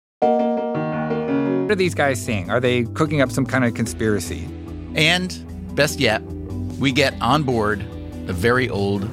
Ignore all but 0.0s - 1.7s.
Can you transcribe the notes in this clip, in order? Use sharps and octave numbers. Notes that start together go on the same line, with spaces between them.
A#3 D#5 F#5
A#3
A#3
D#3
D#2
A#3
C#3
F#3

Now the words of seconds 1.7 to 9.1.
are these guys seeing? Are they cooking up some kind of conspiracy? And, best yet, we get on board a very old